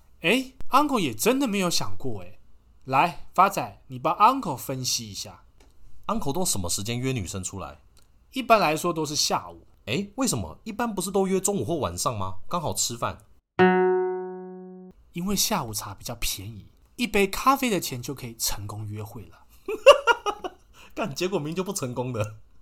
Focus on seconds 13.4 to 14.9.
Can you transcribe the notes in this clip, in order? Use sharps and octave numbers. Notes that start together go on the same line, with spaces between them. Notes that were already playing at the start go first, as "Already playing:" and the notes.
F#3